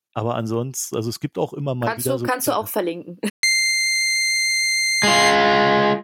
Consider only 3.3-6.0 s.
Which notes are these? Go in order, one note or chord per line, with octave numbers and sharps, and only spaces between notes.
C7
G#3 F4